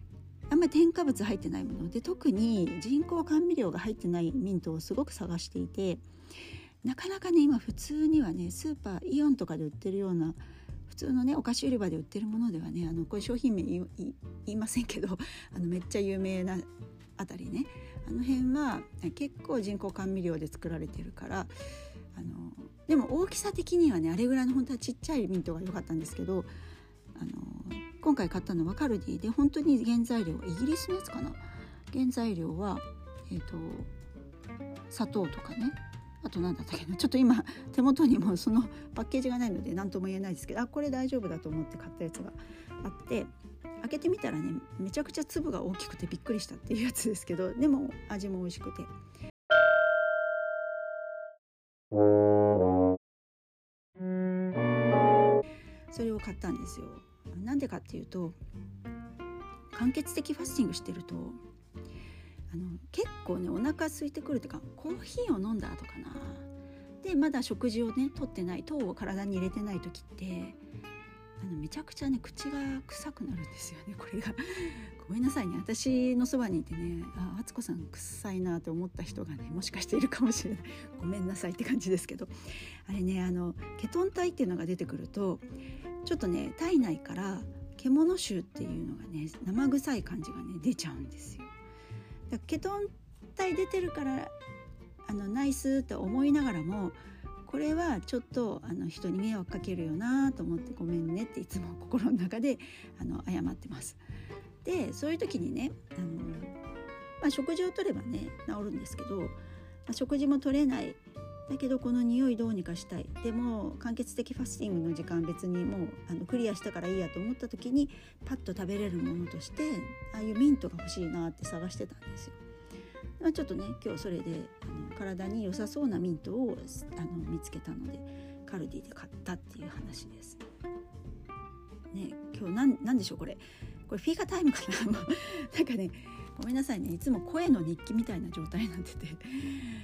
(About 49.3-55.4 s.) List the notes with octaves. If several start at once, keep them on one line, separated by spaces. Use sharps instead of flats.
D#5 E5 F6 G6 G7
G#2
F#2
F#3
B2 D3 A#3 D5 C#6
G#3 C#4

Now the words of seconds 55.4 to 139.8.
それを買ったんですよ。なんでかっていうと間欠的ファスティングしてるとあの結構ねお腹空いてくるっていうかコーヒーを飲んだ後かなでまだ食事をね取ってない糖を体に入れてない時ってあのめちゃくちゃね口が臭くなるんですよねこれが。ごめんなさいね。私のそばにいてねあ敦子さん臭いなって思った人がねもしかしているかもしれない。ごめんなさいって感じですけど。あれねあのケトン体っていうのが出てくるとちょっとね体内から獣臭っていうのがね生臭い感じがね出ちゃうんですよ。だケトン体出てるからあのナイスって思いながらもこれはちょっとあの人に迷惑かけるよなと思ってごめんねっていつも心の中であの謝ってます。でそういう時にねあの、まあ、食事をとればね治るんですけど、まあ、食事も取れないだけどこの匂いどうにかしたいでも間欠的ファスティングの時間別にもうあのクリアしたからいいやと思った時にパッと食べれるものとしてああいうミントが欲しいなって探してたんですよ。まあ、ちょっとね今日それであの体に良さそうなミントをあの見つけたのでカルディで買ったっていう話です。ね今日なんなんでしょうこれ。これフィーカータイムかな？なんかねごめんなさいね。いつも声の日記みたいな状態になってて。